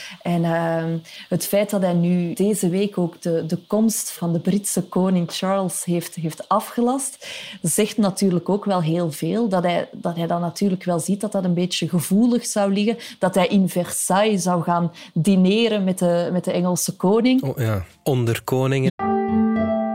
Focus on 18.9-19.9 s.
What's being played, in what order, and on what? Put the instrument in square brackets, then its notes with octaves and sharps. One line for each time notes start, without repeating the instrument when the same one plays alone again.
[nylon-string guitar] A3 [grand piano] G4
[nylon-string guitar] A3
E5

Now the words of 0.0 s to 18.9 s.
En ehm, het feit dat hij nu deze week ook de, de komst van de Britse koning Charles heeft, heeft afgelast, zegt natuurlijk ook wel heel veel. Dat hij, dat hij dan natuurlijk wel ziet dat dat een beetje gevoelig zou liggen. Dat hij in Versailles zou gaan dineren met de, met de Engelse koning. Oh, ja, onder koningen.